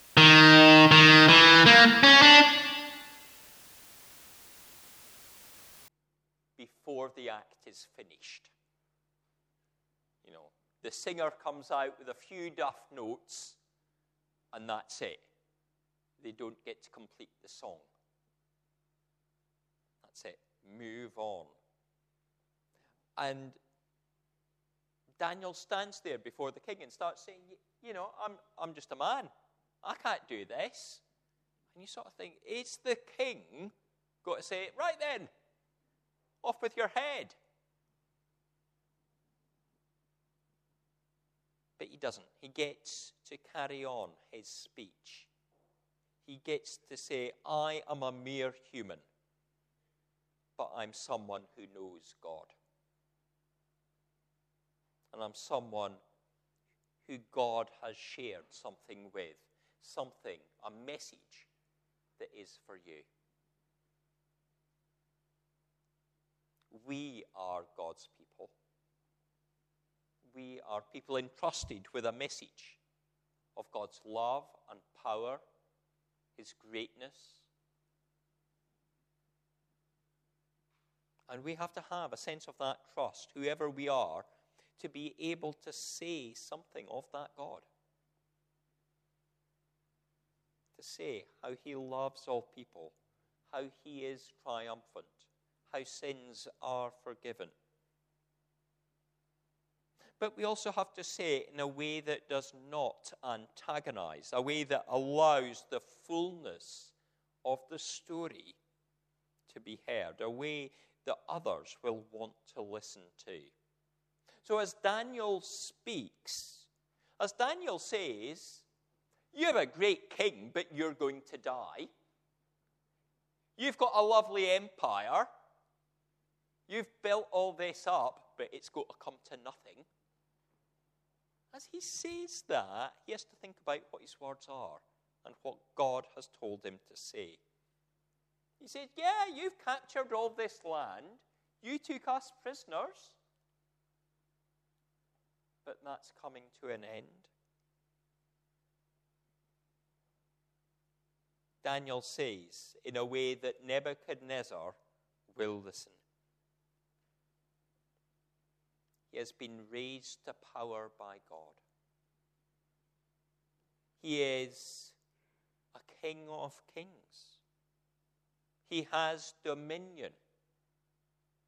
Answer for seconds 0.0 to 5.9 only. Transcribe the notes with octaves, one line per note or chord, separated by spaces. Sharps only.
D#3
D#3
E3
A#3
C#4
D4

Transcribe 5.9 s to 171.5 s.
before the act is finished. You know, the singer comes out with a few duff notes, and that's it. They don't get to complete the song. That's it. Move on. And Daniel stands there before the king and starts saying, You know, I'm, I'm just a man. I can't do this. And you sort of think, It's the king got to say, Right then, off with your head. But he doesn't. He gets to carry on his speech. He gets to say, I am a mere human, but I'm someone who knows God. And I'm someone who God has shared something with, something, a message that is for you. We are God's people we are people entrusted with a message of God's love and power, His greatness. And we have to have a sense of that trust, whoever we are, to be able to say something of that God. To say how He loves all people, how He is triumphant, how sins are forgiven but we also have to say it in a way that does not antagonize, a way that allows the fullness of the story to be heard, a way that others will want to listen to. So, as Daniel speaks, as Daniel says, You're a great king, but you're going to die. You've got a lovely empire. You've built all this up, but it's going to come to nothing as he says that, he has to think about what his words are and what God has told him to say. He said, Yeah, you've captured all this land. You took us prisoners. But that's coming to an end. Daniel says, in a way that Nebuchadnezzar will listen. He has been raised to power by God. He is a king of kings. He has dominion,